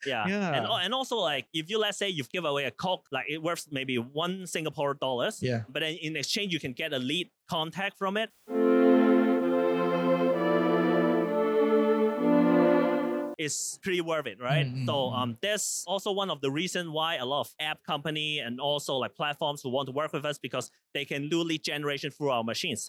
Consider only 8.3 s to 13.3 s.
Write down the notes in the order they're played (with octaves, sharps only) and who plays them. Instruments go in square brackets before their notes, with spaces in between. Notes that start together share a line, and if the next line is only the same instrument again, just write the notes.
[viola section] A3 C4 F4
F3 C4 F4 A4 C5
F3 B3 E4 A4 D5
A3 D4 A4
F3 B3 D4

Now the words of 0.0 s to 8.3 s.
Yeah. Yeah. And, and also like if you let's say you've given away a Coke, like it worth maybe one Singapore dollars. Yeah. But then in exchange you can get a lead contact from it.